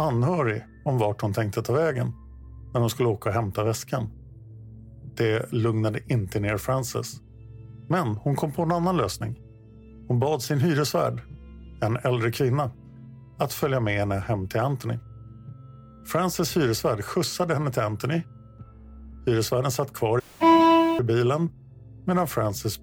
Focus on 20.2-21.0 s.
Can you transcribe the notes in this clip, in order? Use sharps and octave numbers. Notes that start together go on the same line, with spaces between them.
E4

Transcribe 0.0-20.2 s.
anhörig om vart hon tänkte ta vägen när hon skulle åka och hämta väskan. Det lugnade inte ner Frances. Men hon kom på en annan lösning. Hon bad sin hyresvärd, en äldre kvinna, att följa med henne hem till Anthony. Frances hyresvärd skjutsade henne till Anthony. Hyresvärden satt kvar